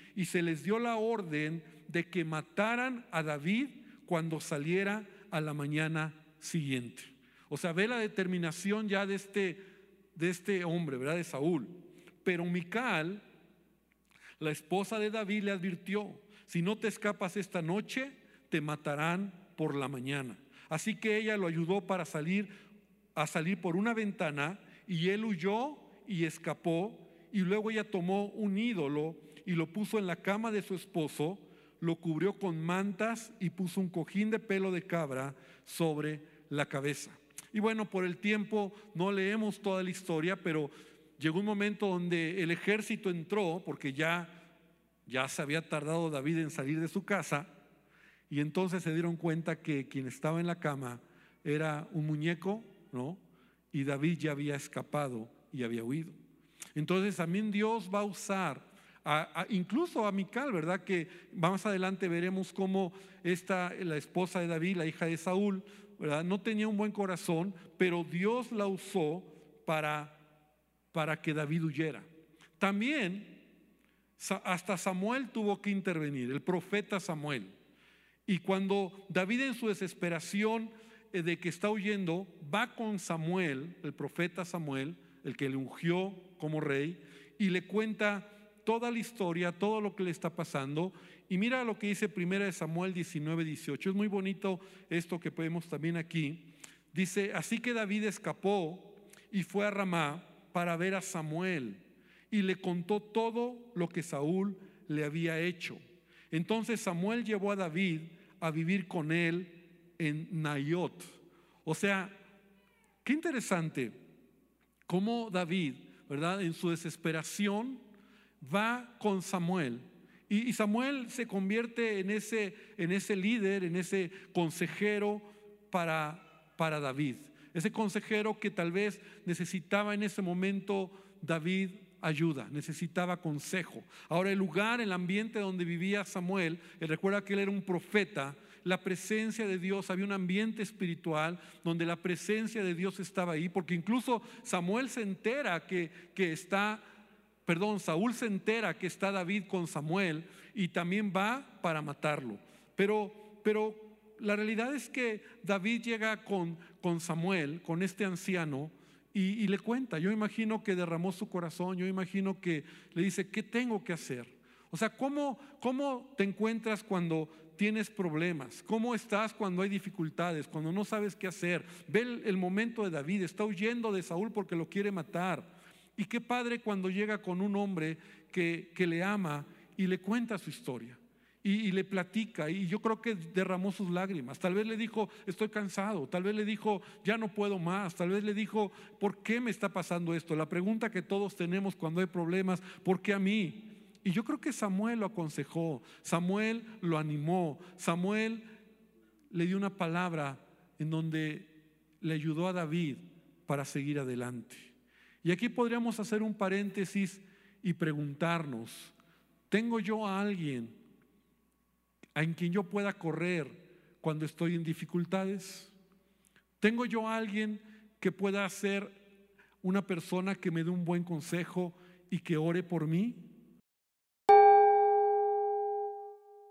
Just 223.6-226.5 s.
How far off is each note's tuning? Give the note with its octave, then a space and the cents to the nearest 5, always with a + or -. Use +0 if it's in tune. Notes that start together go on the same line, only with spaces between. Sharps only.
G#4 +0 G5 +30